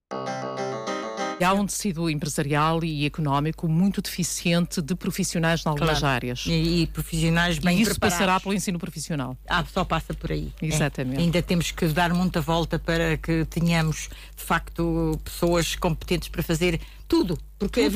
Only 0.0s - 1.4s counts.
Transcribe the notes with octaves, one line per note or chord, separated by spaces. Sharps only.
C2
C3 G3
C2
C3 G3
A2
G3 C4 D#4
A2
G3 C4 D#4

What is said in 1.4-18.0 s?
E há um tecido empresarial e económico muito deficiente de profissionais em algumas claro. áreas. E, e, profissionais bem e isso preparados. passará pelo ensino profissional. Ah, só passa por aí. É. Exatamente. É. Ainda temos que dar muita volta para que tenhamos, de facto, pessoas competentes para fazer tudo. Porque tudo.